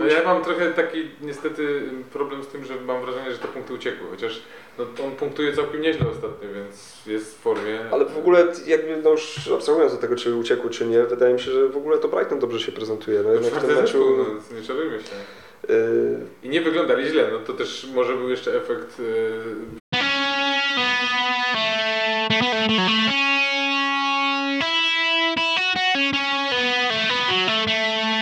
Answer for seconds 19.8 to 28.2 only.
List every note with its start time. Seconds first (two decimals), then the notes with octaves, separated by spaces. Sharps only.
19.93 B3
20.00 C#4
20.77 B3
21.54 A3
22.30 A3
22.42 B3
22.52 A3
22.69 A3
22.78 F#3
22.88 A3
23.07 C#4
24.60 E4
25.37 E4
25.56 F#4
25.76 F#4
25.95 C#4
26.13 C#4
26.52 B3
26.90 A3
27.10 B3
27.28 F#3
27.48 A3
27.67 A3